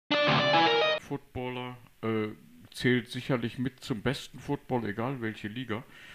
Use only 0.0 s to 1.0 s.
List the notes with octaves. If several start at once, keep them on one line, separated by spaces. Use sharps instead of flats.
D4 D5
D2 C3
D5
E4 G#5
A#4
D#5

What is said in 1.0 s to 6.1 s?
Footballer, äh, zählt sicherlich mit zum besten Football, egal welche Liga.